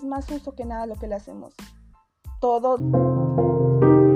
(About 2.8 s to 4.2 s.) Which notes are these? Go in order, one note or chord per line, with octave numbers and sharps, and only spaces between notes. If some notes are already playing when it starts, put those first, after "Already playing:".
Already playing: F2 C3 D#4
F2 C4 F4
D#3
F2 F4 A#4
C3
F2 D#4 G4